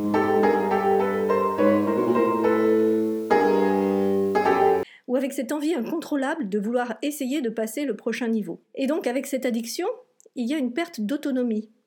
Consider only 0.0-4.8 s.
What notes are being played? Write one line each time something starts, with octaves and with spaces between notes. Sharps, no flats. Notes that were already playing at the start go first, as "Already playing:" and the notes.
Already playing: G#2
G4 A4
G#2
G2 G#4 A#4
G4 A4
A4 B4
A#4 C5
G#2 B4 C#5
A2 A#4 C5
B2
A#2
A2 A#4 C5
A4 B4
G2 G#4 A#4
G#4
F#2 G4 A4